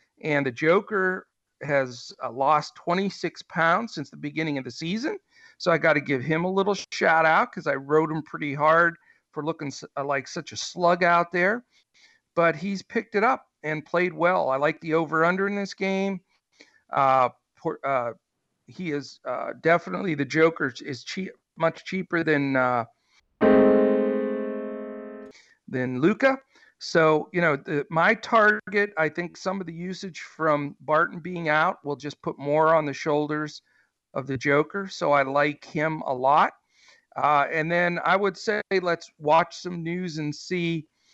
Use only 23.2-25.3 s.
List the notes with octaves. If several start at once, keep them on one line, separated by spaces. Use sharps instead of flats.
G#3 A3 C4 D#4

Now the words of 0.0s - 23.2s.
And the Joker has uh, lost 26 pounds since the beginning of the season. So I got to give him a little shout out because I rode him pretty hard for looking uh, like such a slug out there. But he's picked it up and played well. I like the over under in this game. Uh, uh, he is uh, definitely the Joker is cheap, much cheaper than uh,